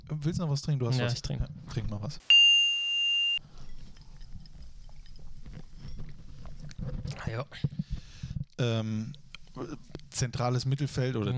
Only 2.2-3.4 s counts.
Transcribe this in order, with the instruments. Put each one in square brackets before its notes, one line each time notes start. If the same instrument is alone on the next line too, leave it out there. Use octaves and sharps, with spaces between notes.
[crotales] F7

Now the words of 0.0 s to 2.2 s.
willst du noch was trinken? Du hast ja, was. ich trinke. Ja, trink noch was.